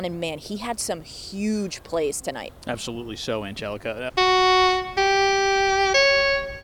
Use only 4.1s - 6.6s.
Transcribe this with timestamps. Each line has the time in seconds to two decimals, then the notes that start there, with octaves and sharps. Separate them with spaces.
4.17 F#4
4.98 G4
5.94 C#5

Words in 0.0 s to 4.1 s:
And man, he had some huge plays tonight. Absolutely so, Anjelica.